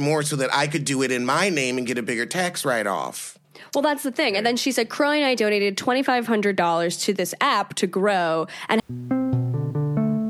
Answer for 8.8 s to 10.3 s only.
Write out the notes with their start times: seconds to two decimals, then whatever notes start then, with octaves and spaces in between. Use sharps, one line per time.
8.89 B2
9.11 C4
9.32 B2
9.54 D3
9.75 D3
9.97 A3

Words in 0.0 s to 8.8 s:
more so that I could do it in my name and get a bigger tax write off. Well, that's the thing. And then she said, Kroy and I donated $2,500 to this app to grow and